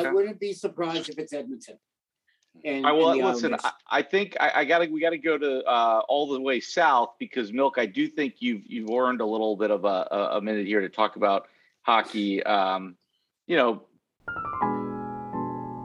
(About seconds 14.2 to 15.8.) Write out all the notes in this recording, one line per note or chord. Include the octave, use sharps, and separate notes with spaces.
F6
E6
D6
C6
B2 G#3 B3 D4 G#5 B5
B2 G#3 B3 D4 A5 C6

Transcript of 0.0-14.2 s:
I wouldn't be surprised if it's Edmonton. And, I will and listen. I, I think I, I gotta we gotta go to uh, all the way south because Milk. I do think you've you've earned a little bit of a, a, a minute here to talk about hockey. Um, you know,